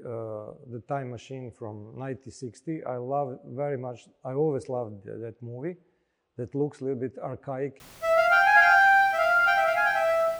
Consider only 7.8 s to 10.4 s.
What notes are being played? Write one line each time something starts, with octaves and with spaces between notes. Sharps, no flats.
E5
F5
G5
G#5
F5
G5
E5
F5
G5
E5
F5
G#5
G5
E5